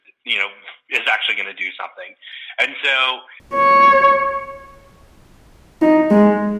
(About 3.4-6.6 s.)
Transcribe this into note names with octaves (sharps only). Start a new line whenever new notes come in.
C#5
D#4
G#3